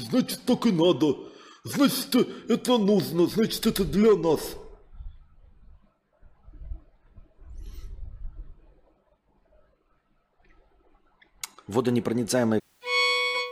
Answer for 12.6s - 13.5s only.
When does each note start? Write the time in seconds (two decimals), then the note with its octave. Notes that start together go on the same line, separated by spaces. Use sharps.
12.84 B4 C#6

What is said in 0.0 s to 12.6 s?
значит, так и надо. Значит, это нужно, значит, это для нас. Водонепроницаемые